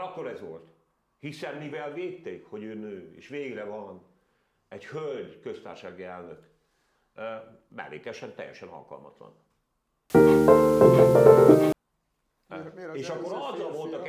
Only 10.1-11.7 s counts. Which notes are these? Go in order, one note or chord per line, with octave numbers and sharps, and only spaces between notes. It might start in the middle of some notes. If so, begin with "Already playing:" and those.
D#2 D#3 G4 A#4
A4 C5
D2 C3 F3 A4 C5
A4 C5
A#4 D5
A4 C5
G4 A#4
D#3 D#4 G4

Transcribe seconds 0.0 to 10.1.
akkor ez volt. Hiszen mivel védték, hogy ő nő, és végre van egy hölgy köztársasági elnök, mellékesen teljesen alkalmatlan.